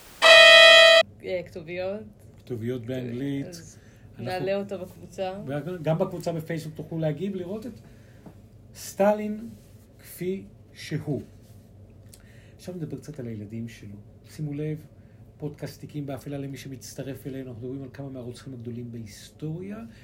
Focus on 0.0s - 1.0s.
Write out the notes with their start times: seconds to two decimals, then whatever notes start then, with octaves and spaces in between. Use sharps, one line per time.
0.22 D#5 E5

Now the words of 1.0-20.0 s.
אה, כתוביות. כתוביות באנגלית. אז אנחנו- נעלה אותו בקבוצה. גם בקבוצה בפייסבוק תוכלו להגיב, לראות את סטלין כפי שהוא. עכשיו נדבר קצת על הילדים שלו. שימו לב, פודקאסט תיקים באפלה למי שמצטרף אלינו, אנחנו מדברים על כמה מהרוצחים הגדולים בהיסטוריה